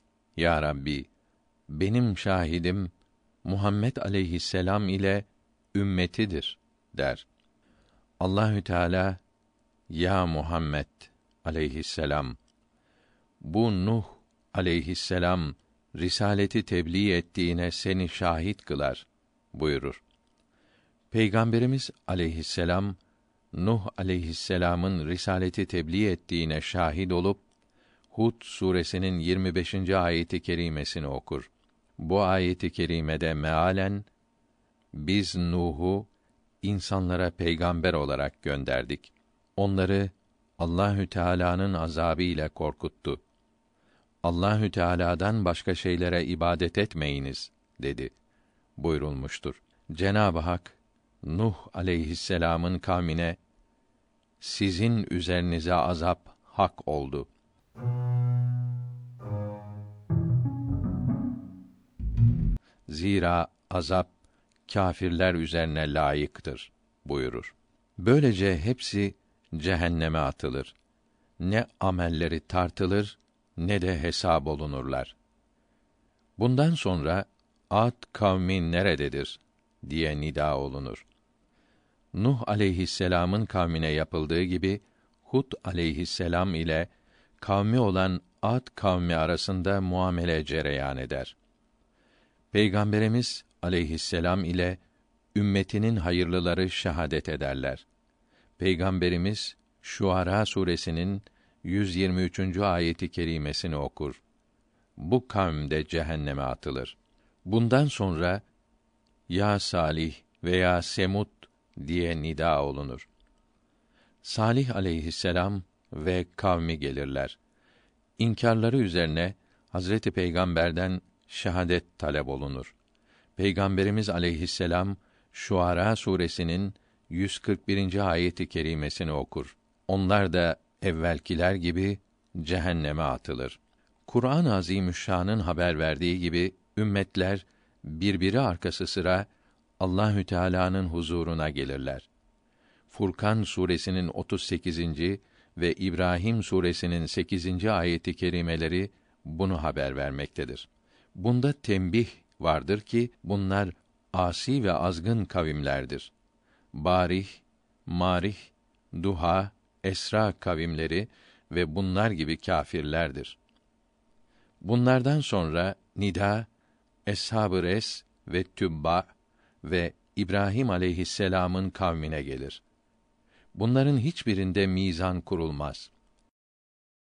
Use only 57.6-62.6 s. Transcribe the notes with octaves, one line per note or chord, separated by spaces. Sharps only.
B2
G#2
F#2 B2 D#3 E3
B2
C#4
F#1 F2
F#1 C3 F#3 B3
F#3 A3 B3 C#4
G#1
D1 A#2
E3 B3
F1 A3